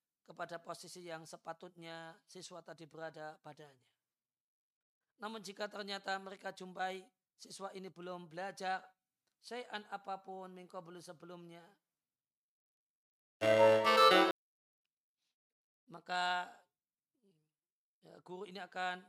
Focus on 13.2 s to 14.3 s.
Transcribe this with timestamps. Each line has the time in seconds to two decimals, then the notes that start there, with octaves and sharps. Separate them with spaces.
13.42 A2 D#4 E5
13.58 A4 C#5 A#5
13.85 A3 A#4 C5 D6
13.97 A4
14.11 F#3 E4 G5